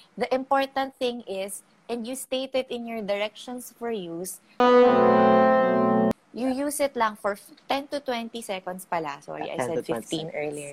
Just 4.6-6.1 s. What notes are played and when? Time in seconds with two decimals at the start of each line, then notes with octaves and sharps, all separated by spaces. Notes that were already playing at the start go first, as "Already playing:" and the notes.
Already playing: B3
4.83 B2 F#3 A3 C4
5.59 B2 F#3 A3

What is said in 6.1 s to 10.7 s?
you use it lang for 10 to 20 seconds pala. Sorry, I 10 said to 20 15 seconds. earlier.